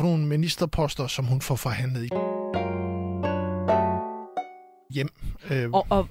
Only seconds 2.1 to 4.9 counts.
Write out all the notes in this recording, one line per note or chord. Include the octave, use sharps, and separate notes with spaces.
F#3 G#3
F#2 F4 A#4 F5 G5
D4 B4 C#5
A3 F#4 G4 D#5 E5
F#5